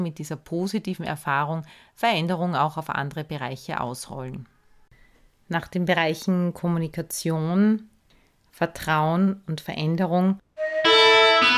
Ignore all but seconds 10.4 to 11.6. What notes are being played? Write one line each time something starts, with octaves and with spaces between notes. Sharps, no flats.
D#5
E4 A4
B3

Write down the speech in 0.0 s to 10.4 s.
du mit dieser positiven Erfahrung Veränderung auch auf andere Bereiche ausrollen. Nach den Bereichen Kommunikation, Vertrauen und Veränderung